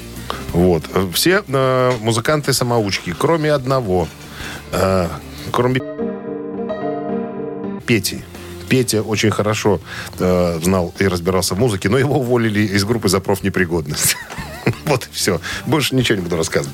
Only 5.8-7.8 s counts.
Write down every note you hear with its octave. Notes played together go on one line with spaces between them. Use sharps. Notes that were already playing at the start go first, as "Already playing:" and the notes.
Already playing: D3 D#5
G3 A#3
D3
G3 A#3
D#5
D3 F5
G3 A#3
D3
G3